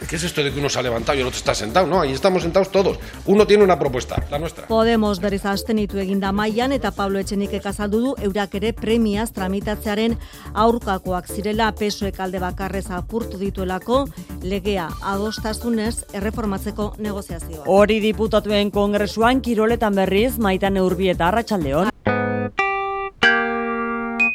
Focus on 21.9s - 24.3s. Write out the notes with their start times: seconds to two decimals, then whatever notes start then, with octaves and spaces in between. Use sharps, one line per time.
22.07 G#2 B3
22.59 G4
23.23 A#3 G4 G6 G#6 F#7
24.20 D#7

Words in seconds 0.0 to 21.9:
¿Qué es esto de que uno se ha levantado y el otro está sentado? No, ahí estamos sentados todos. Uno tiene una propuesta, la nuestra. Podemos berriz astenitu eginda mailan eta Pablo Etxenik ekazaldu du eurak ere premiaz tramitatzearen aurkakoak zirela pesoek alde bakarrez apurtu dituelako legea adostasunez erreformatzeko negoziazioa. Hori diputatuen kongresuan kiroletan berriz maitan urbi eta arratsaldeon.